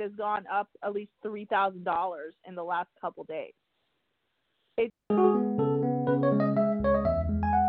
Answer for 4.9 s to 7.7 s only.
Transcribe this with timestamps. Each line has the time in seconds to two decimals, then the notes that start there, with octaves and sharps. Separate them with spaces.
5.10 G#3 G#4
5.18 F#4
5.24 G#4
5.34 B3
5.58 C#3 A4
5.82 B3
6.07 C#3 B4
6.23 C#5
6.32 G#3
6.40 D#5
6.57 G#3 E5
6.80 C#2 C#5
6.94 D#5
7.05 E2 E5
7.29 G#3
7.43 G#5
7.53 F#5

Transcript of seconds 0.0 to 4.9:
has gone up at least three thousand dollars in the last couple days. It